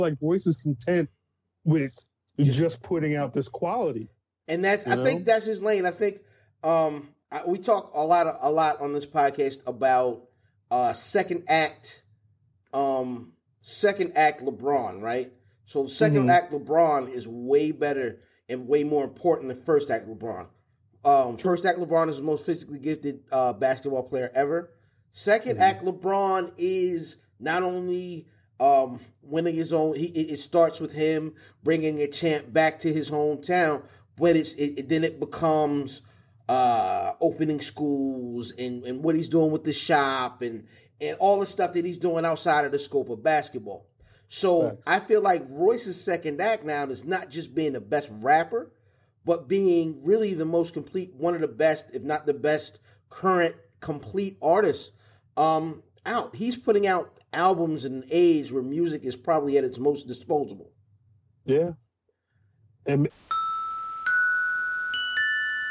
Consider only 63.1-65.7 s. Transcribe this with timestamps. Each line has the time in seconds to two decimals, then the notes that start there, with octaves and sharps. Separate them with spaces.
63.31 E6
64.06 F#6
64.94 F#7
65.17 A6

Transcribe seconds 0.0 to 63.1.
like Royce is content with just, putting out this quality. and that's I think that's his lane. I think um, I, we talk a lot a lot on this podcast about uh, second act, um, second act LeBron, right? So 2nd Mhm. act LeBron is way better and way more important than first act LeBron. Um, first act LeBron is the most physically gifted uh, basketball player ever. 2nd act LeBron is not only um, winning his own. He, it starts with him bringing a champ back to his hometown, but it's it, it- then it becomes uh, opening schools and, and what he's doing with the shop and and all the stuff that he's doing outside of the scope of basketball. So Facts. I feel like Royce's second act now is not just being the best rapper, but being really the most complete, one of the best, if not the best, current complete artists. Um, out. He's putting out albums in an age where music is probably at its most disposable. Yeah. And